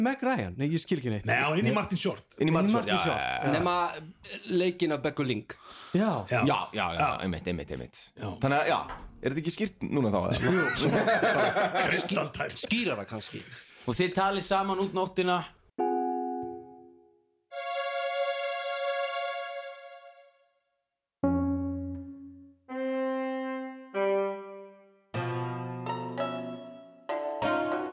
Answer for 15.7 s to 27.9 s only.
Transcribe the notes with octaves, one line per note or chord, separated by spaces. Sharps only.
C4 F4 G#4 F#5 G#5
C#5 F5
F2 C#4
C4
G3
B2 F3
A4 A#5
C#4 E5
D3 E4
C#4 D#4 F4 A#5
B2